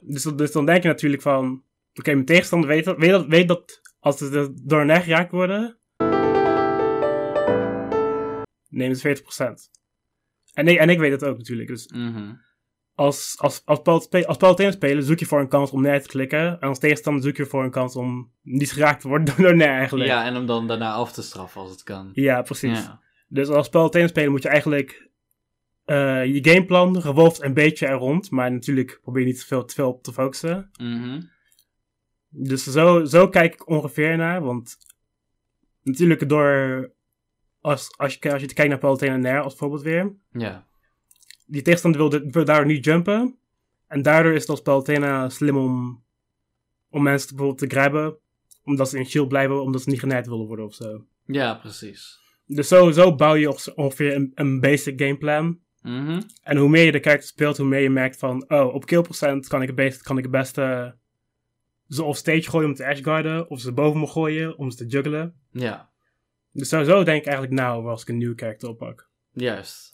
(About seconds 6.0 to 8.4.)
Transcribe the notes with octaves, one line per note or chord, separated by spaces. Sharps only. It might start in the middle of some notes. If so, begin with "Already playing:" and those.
Already playing: G1 G2 D3 G3 B3 E4 A4
G4
A4
G4
E4
G4
A4
D5
D5
A1 A2 G3 B4
A4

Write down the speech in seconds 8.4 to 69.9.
nemen ze 40%. En ik, en ik weet het ook natuurlijk. Dus Mhm. Als, als, als, als zoek je voor een kans om neer te klikken. En als tegenstander zoek je voor een kans om niet geraakt te worden door neer eigenlijk. Ja, en hem dan daarna af te straffen als het kan. Ja, precies. Ja. Dus als spelen moet je eigenlijk eh, je gameplan revolft een beetje er rond. Maar natuurlijk probeer je niet te veel, te veel op te focussen. Mhm. Dus zo, zo kijk ik ongeveer naar. Want natuurlijk door... Als, als, je, als je kijkt naar Paul Nair als voorbeeld weer. Ja. Die tegenstander wil, de- wil daardoor niet jumpen. En daardoor is het als Palutena slim om, om mensen te, bijvoorbeeld te grabben. Omdat ze in shield blijven, omdat ze niet genaaid willen worden of zo. Ja, precies. Dus zo, zo bouw je ongeveer een, een basic gameplan. Mhm. En hoe meer je de character speelt, hoe meer je merkt van... Oh, op killprocent kan ik het best, kan ik het beste ze op stage gooien om te ashguarden. Of ze boven me gooien om ze te juggelen. Ja, Dus zo, zo denk ik eigenlijk over als ik een nieuwe character oppak. Juist.